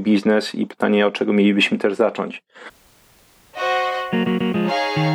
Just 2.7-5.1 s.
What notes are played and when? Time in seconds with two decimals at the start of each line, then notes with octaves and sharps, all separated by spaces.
3.58 F#4 C5 D#5 F#5
4.13 F#3 A#3
4.26 F#3 A#3
4.40 F#3 A#3
4.54 F3 G#3
4.68 D#4 G#4 C#5 F5 G#5
4.96 D#3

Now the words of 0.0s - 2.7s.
biznes i pytanie, od czego mielibyśmy też zacząć.